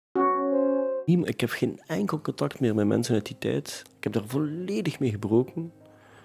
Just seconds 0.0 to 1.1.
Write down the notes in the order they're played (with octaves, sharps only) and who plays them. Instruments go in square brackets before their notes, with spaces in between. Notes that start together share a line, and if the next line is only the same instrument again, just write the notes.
[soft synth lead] C#4 [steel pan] F#4
[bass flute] C5